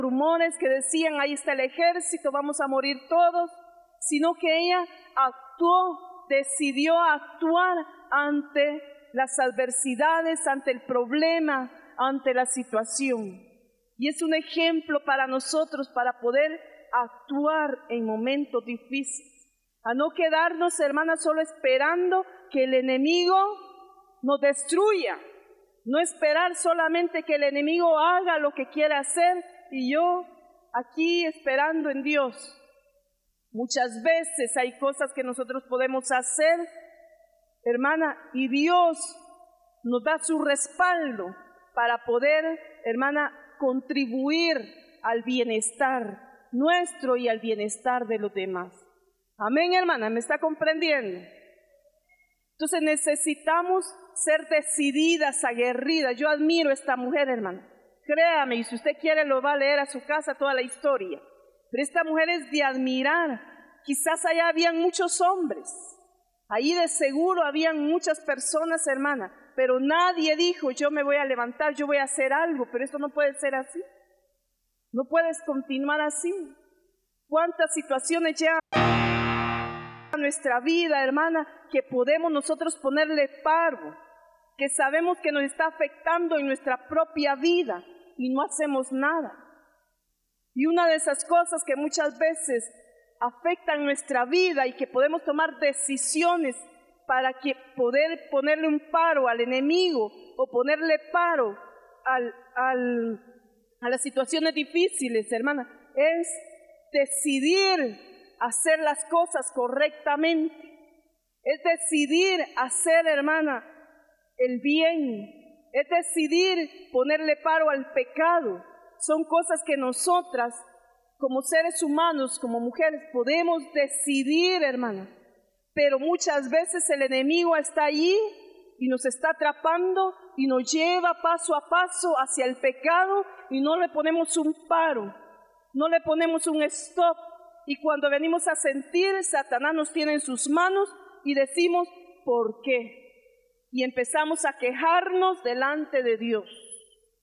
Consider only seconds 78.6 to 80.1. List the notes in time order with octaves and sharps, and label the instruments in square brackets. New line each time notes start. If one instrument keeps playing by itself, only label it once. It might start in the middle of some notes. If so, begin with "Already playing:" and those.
[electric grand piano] D#2 A#2 D#5 G5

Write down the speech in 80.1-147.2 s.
a nuestra vida, hermana, que podemos nosotros ponerle paro? que sabemos que nos está afectando en nuestra propia vida y no hacemos nada. Y una de esas cosas que muchas veces afectan nuestra vida y que podemos tomar decisiones para que poder ponerle un paro al enemigo o ponerle paro al, a las situaciones difíciles, hermana, es decidir hacer las cosas correctamente. Es decidir hacer, hermana, el bien, es decidir ponerle paro al pecado. Son cosas que nosotras, como seres humanos, como mujeres, podemos decidir, hermana. Pero muchas veces el enemigo está allí y nos está atrapando y nos lleva paso a paso hacia el pecado y no le ponemos un paro, no le ponemos un stop. Y cuando venimos a sentir, Satanás nos tiene en sus manos y decimos, ¿por qué? y empezamos a quejarnos delante de Dios.